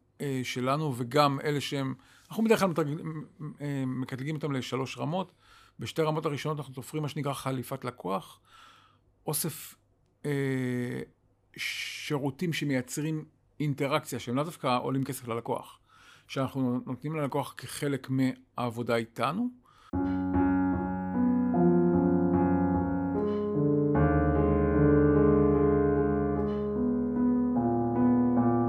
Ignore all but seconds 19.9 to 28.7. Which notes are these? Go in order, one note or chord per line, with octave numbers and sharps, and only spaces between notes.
F#2
F#2
F#2
B3
F3
F#2
F#2
F#2
G#3
D3
D#2
G#3
D3
G#3
G#3
G#3
G#3
B3
B3
A#2
B3
A#2